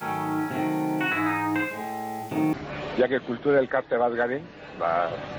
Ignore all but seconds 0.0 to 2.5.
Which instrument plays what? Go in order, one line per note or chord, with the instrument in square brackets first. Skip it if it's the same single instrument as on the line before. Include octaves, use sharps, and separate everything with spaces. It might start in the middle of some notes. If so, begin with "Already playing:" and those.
Already playing: [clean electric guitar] G#2 D#3 F#3 A3 C#4
C3 D#3 F#3 A3
F#4
G#2 E3 G#3 E4
D#4
C5
A2 G#3
C3 D#3 F#3 A3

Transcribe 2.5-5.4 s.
Ja que kultura elkarte bat garen, ba,